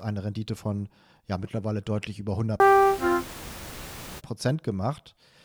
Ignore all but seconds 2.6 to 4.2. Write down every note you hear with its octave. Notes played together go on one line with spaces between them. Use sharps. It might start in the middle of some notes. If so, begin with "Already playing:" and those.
Already playing: G4
C4 F4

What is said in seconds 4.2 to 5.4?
Prozent gemacht.